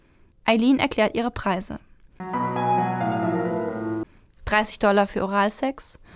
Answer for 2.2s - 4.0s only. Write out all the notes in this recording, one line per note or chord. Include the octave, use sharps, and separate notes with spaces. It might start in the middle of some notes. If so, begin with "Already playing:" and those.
Already playing: F#3
B2 B5
B2 G#5
F#3 F#5
A2 F5
F5
F3 E5
A#4
A2 B4
A2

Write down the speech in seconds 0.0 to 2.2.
Eileen erklärt ihre Preise.